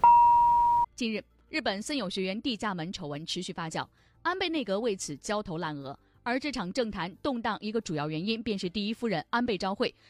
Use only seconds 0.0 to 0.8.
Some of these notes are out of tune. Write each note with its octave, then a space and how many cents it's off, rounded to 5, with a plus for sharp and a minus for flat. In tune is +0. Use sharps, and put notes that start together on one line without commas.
A#5 +35